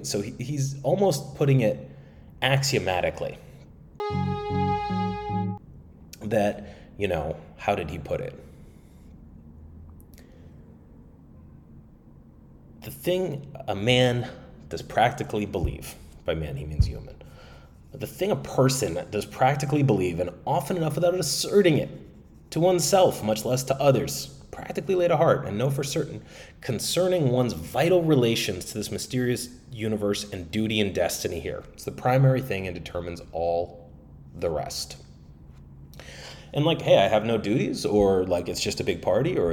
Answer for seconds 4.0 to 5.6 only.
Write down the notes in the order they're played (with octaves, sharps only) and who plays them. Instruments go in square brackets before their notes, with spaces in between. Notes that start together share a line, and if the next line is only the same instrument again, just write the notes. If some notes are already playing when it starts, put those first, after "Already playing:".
Already playing: [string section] G#4
[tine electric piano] F#2 C#3 F#3
[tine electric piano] G#1 [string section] G#4
[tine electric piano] F#2 C#3 F#3
A#1
G#2 F#3
A#1
G#2 F#3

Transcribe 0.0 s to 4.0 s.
So he's almost putting it axiomatically